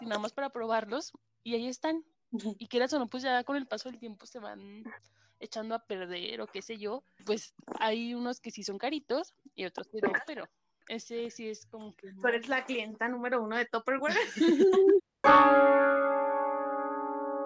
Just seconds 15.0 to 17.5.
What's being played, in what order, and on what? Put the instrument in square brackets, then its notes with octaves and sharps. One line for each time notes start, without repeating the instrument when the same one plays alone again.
[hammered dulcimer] C#4 D4 G#4 C#5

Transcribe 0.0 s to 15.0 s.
y nada más para probarlos y ahí están. Y quieras o no, pues ya con el paso del tiempo se van echando a perder o qué sé yo. Pues hay unos que sí son caritos y otros que no, pero ese sí es como que... Tú eres la clienta número uno de Topperware.